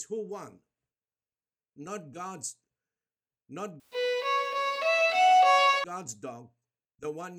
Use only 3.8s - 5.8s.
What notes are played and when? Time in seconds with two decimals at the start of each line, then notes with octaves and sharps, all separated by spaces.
3.94 B4
4.24 C#5
4.54 C#5
4.84 E5
5.14 F#5
5.44 C#5